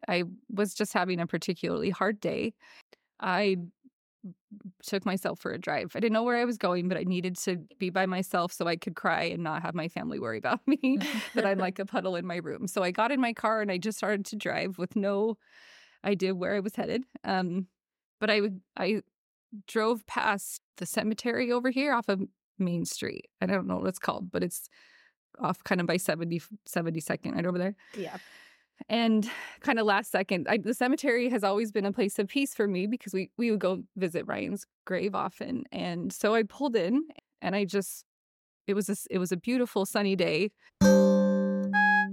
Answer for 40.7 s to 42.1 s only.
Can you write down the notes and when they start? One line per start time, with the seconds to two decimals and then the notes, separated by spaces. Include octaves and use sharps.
40.81 G3 D4 C5
41.74 G#5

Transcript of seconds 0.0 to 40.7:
I was just having a particularly hard day. I took myself for a drive. I didn't know where I was going, but I needed to be by myself so I could cry and not have my family worry about me that I'm like a puddle in my room. So I got in my car and I just started to drive with no idea where I was headed. Um, but I would I drove past the cemetery over here off of Main Street. I don't know what it's called, but it's off kind of by 70 72nd right over there. Yeah. And kind of last second, I, the cemetery has always been a place of peace for me because we we would go visit Ryan's grave often. And so I pulled in and I just it was a, it was a beautiful sunny day